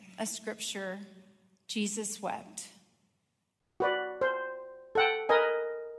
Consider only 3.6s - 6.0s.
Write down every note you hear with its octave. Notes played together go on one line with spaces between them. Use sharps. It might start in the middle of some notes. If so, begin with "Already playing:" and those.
F#4 B4 D5
C5
A4 F#5 G5
A#4 B4 D#5 G#5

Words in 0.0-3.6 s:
a scripture Jesus wept.